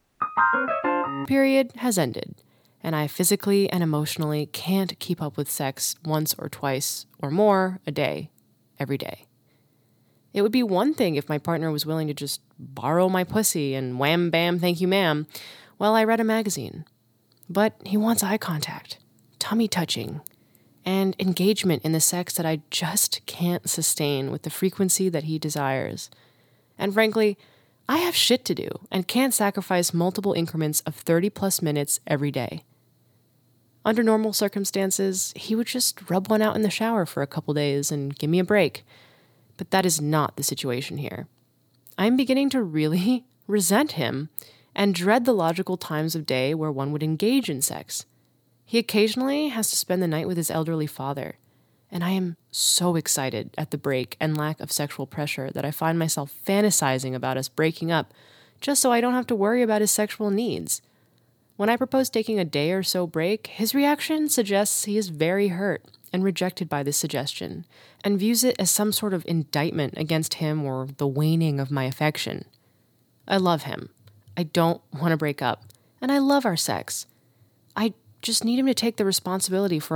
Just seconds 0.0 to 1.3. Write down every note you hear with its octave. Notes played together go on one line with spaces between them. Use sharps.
D#6
A#5 C6 D#6 F6 G6
C4 B4 C#5 F6
C#5 D#5 E5
D4 F4 C5 A5
C#3 A#5 D#6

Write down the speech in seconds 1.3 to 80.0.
period has ended, and I physically and emotionally can't keep up with sex once or twice or more a day, every day. It would be one thing if my partner was willing to just borrow my pussy and wham bam, thank you, ma'am, while I read a magazine. But he wants eye contact, tummy touching, and engagement in the sex that I just can't sustain with the frequency that he desires. And frankly, I have shit to do and can't sacrifice multiple increments of 30 plus minutes every day. Under normal circumstances, he would just rub one out in the shower for a couple days and give me a break. But that is not the situation here. I'm beginning to really resent him and dread the logical times of day where one would engage in sex. He occasionally has to spend the night with his elderly father, and I am so excited at the break and lack of sexual pressure that I find myself fantasizing about us breaking up just so I don't have to worry about his sexual needs. When I propose taking a day or so break, his reaction suggests he is very hurt and rejected by this suggestion, and views it as some sort of indictment against him or the waning of my affection. I love him. I don't want to break up, and I love our sex. I just need him to take the responsibility for